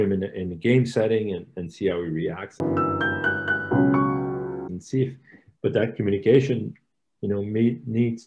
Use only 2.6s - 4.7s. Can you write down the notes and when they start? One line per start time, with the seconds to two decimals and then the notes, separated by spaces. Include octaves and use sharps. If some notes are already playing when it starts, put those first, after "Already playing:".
Already playing: G1 F#2 E3 B3 D4
2.77 E6
3.01 G6
3.24 F#6
3.48 F#6
3.71 C#2 B2 F#3 C#4
3.94 C#6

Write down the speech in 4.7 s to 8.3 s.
and see if but that communication you know may, needs